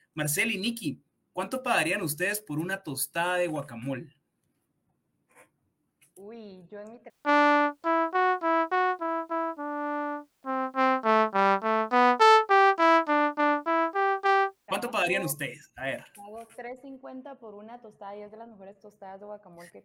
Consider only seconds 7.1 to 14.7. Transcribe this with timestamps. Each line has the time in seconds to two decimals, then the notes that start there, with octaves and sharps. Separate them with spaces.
7.26 D4
7.85 E4
8.13 F#4
8.42 E4
8.71 F#4
9.00 E4
9.30 E4
9.58 D4
10.46 C4
10.76 C4
11.04 A3
11.34 G3
11.63 A3
11.92 B3
12.20 A4
12.50 G4
12.79 E4
13.08 D4
13.37 D4
13.66 E4
13.94 G4
14.24 G4